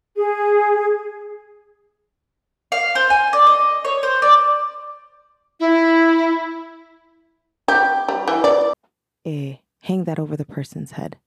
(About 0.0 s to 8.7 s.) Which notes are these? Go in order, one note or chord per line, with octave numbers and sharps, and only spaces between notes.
G#4
F5
C5
G#5
D5
D#5
C#5
C5
D5
E4
G4
G3
E3
D5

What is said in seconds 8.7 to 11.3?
eh, hang that over the person's head.